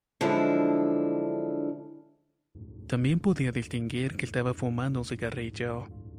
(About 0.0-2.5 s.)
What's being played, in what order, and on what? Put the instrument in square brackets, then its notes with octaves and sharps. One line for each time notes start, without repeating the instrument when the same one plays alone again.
[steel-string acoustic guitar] D3 F3 F#3 G#3 D4 E4